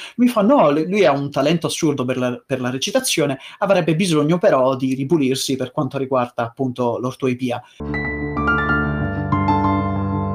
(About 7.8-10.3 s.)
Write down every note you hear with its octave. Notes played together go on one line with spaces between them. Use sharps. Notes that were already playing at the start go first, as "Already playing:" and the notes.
Already playing: D2
D3
B6
D2 B6
D3
D2 D6
F6
D3
A6
D2 F6
D3
G2
D3
G2 C6
D3 A5
G2 C6
D3
G2
D3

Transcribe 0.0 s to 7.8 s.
Mi fa no, lui ha un talento assurdo per la, per la recitazione, avrebbe bisogno però di ripulirsi per quanto riguarda appunto l'ortoepia.